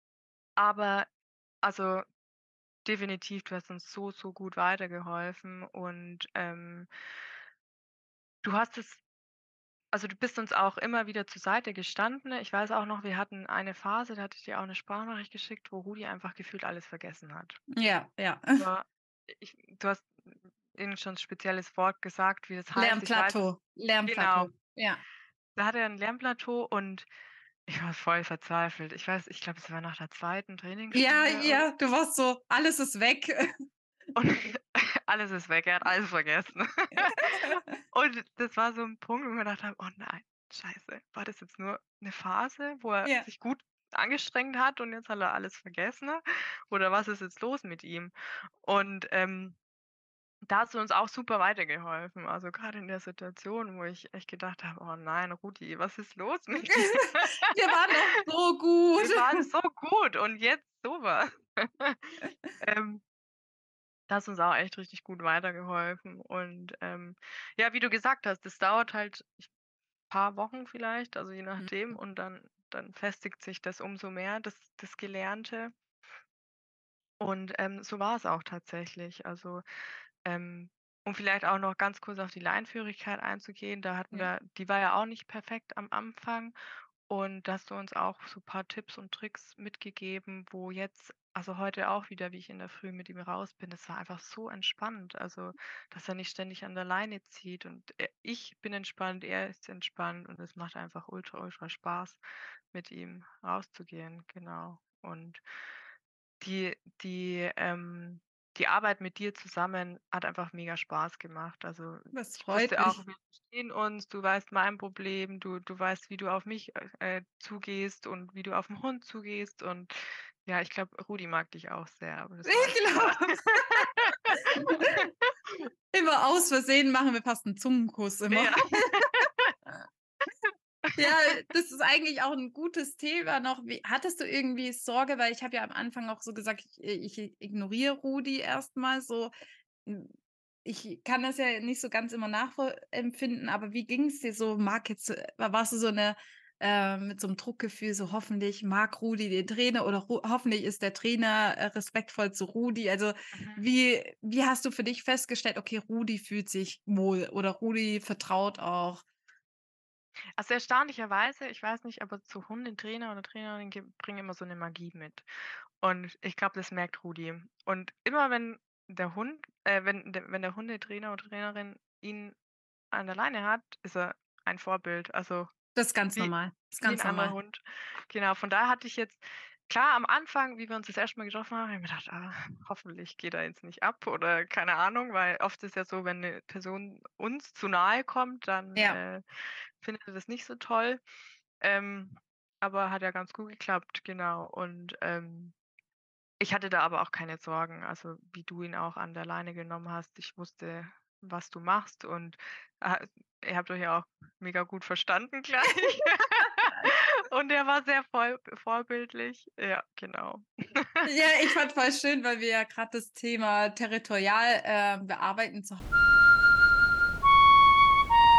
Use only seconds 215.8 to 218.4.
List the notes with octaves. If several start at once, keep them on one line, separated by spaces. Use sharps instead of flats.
F6
C#6
A#5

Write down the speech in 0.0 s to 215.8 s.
aber also definitiv, du hast uns so, so gut weitergeholfen und, ähm du hast es also du bist uns auch immer wieder zur Seite gestanden. Ich weiß auch noch, wir hatten eine Phase, da hatte ich dir auch 'ne Sprachnachricht geschickt, wo Rudi einfach gefühlt alles vergessen hat. Ja, ja. Ja, ich du hast irgend schon 'n spezielles Wort gesagt, wie das heißt. Es Lernplateau, genau. Lernplateau, ja. Da hatte er 'n Lernplateau und ich war voll verzweifelt. Ich weiß ich glaube, es war nach der 2. Ja, Trainingsstunde oder ja, du warst so: „Alles ist weg.“ Und alles ist weg, er hat alles vergessen. Und das war so 'n Punkt, wo wir gedacht haben: „Oh nein, scheiße, war das jetzt nur 'ne Phase, wo er Ja. sich gut angestrengt hat und jetzt hat er alles vergessen oder was ist jetzt los mit ihm?“ Und, ähm, da hast du uns auch super weitergeholfen. Also grade in der Situation, wo ich echt gedacht habe: „Oh nein, Rudi, was ist los mit dir?“ Wir waren doch so gut. Wir waren so gut und jetzt so was. Ähm da hast uns auch echt richtig gut weitergeholfen und, ähm, ja, wie du gesagt hast, das dauert halt ich paar Wochen vielleicht, also je nachdem Mhm. und dann dann festigt sich das umso mehr, das das Gelernte. Und, ähm, so war es auch tatsächlich. Also, ähm, um vielleicht auch noch ganz kurz auf die Leinenführigkeit einzugehen, da hatten Ja. wir die war ja auch nicht perfekt am Anfang und da hast du uns auch so paar Tipps und Tricks mitgegeben, wo jetzt also heute auch wieder, wie ich in der Früh mit ihm raus bin, das war einfach so entspannt. Also, dass er nicht ständig an der Leine zieht und er ich bin entspannt, er ist entspannt und es macht einfach ultra, ultra Spaß, mit ihm rauszugehen, genau. Und die die, ähm die Arbeit mit dir zusammen hat einfach mega Spaß gemacht. Also, Das freut wusste auch, mich. wir verstehen uns, du weißt mein Problem, du du weißt, wie du auf mich, äh, äh, zugehst und wie du auf 'n Hund zugehst und ja, ich glaube, Rudi mag dich auch sehr, Ich glaube. Immer aus Versehen machen wir fast 'n Zungenkuss immer. Ja. Ja, das ist eigentlich auch 'n gutes Thema noch. Wie hattest du irgendwie Sorge, weil ich habe ja am Anfang auch so gesagt, ich äh, ich ignoriere Rudi erst mal so. Hm, ich kann das ja nicht so ganz immer nachvoll empfinden, aber wie ging's dir so? Mag jetzt äh, warst du so 'ne äh, mit so 'nem Druckgefühl, so: „Hoffentlich mag Rudi den Trainer oder Ru hoffentlich ist der Trainer, äh, respektvoll zu Rudi.“ Also, Mhm. wie wie hast du für dich festgestellt: „Okay, Rudi fühlt sich wohl oder Rudi vertraut auch?“ Also, erstaunlicherweise, ich weiß nicht, aber zu Hundetrainer oder Trainerin ge bringen immer so 'ne Magie mit. Und ich glaube, das merkt Rudi. Und immer wenn der Hund äh, wenn der wenn der Hundetrainer oder Trainerin ihn an der Leine hat, ist er ein Vorbild, also Das ist ganz wie normal. Ist wie 'n ganz normal. Hund. Genau, von daher hatte ich jetzt klar, am Anfang, wie wir uns das erste Mal getroffen haben, habe ich mir gedacht: „Ah, hoffentlich geht er jetzt nicht ab“ oder keine Ahnung, weil oft ist ja so, wenn 'ne Person uns zu nahe kommt, dann, Ja. äh, findet er das nicht so toll. Ähm, aber hat ja ganz gut geklappt, genau. Und, ähm, ich hatte da aber auch keine Sorgen, also, wie du ihn auch an der Leine genommen hast. Ich wusste, was du machst und, ah, ihr habt euch ja auch mega gut verstanden gleich. Und er war sehr voll vorbildlich. Ja, genau. Ja, ich fand voll schön, weil wir ja grad das Thema territorial, äh, bearbeiten zu